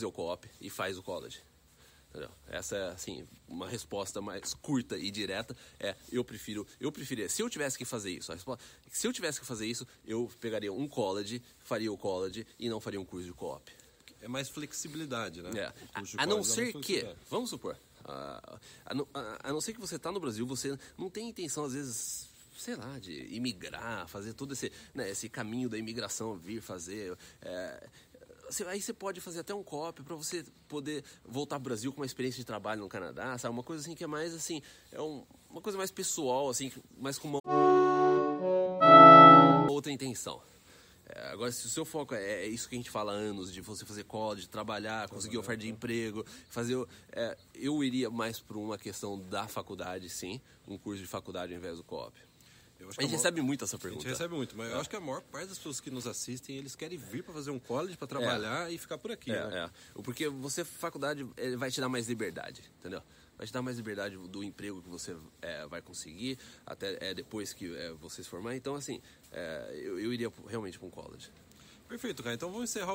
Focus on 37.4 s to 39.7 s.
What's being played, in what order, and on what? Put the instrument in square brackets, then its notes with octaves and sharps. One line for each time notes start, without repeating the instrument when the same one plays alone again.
[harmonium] D3 F#4
F#3
[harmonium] C#3 E3 D4 [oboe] E5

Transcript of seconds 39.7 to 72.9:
outra intenção. É, agora, se o seu foco é, é isso que a gente fala há anos, de você fazer college, trabalhar, conseguir oferta de emprego, fazer. é, eu iria mais por uma questão da faculdade, sim, um curso de faculdade ao invés do co-op. A que gente maior- recebe muito essa A pergunta. gente recebe muito, mas eu acho que a maior parte das pessoas que nos assistem, eles querem vir para fazer um college, para trabalhar e ficar por aqui, É, né? é. Porque você, faculdade, vai te dar mais liberdade, entendeu? Vai te dar mais liberdade do emprego que você é, vai conseguir, até é, depois que é, você se formar. Então, assim, é, eu, eu iria realmente com college. Perfeito, cara. Então vamos encerrar